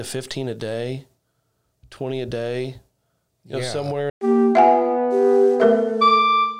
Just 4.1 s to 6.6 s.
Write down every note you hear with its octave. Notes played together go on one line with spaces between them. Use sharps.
A#3 G4
B3 F4 E5 F#5 G#5
G4
A3 A4 A#4 E5
D6